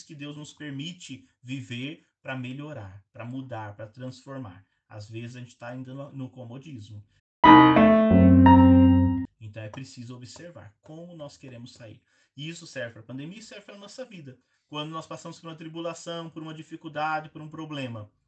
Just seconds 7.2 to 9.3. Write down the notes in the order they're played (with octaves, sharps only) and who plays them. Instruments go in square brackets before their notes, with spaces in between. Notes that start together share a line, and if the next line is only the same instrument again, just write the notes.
[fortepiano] C2 D#4 B5
A3
[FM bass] F#2 [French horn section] C4
[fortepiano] A#5